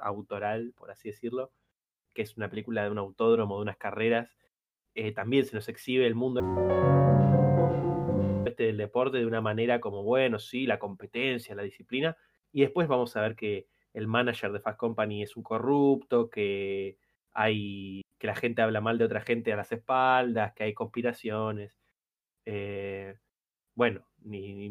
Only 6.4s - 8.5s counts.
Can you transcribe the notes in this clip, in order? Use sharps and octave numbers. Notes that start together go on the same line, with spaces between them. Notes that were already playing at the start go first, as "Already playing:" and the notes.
Already playing: F#2
F#3 D5
C#5
C#3 B4
C#5
G2 C#5
D3 C5
F3 B4
F3
G2 C5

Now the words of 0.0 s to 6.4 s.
autoral, por así decirlo, que es una película de un autódromo, de unas carreras, eh, también se nos exhibe el mundo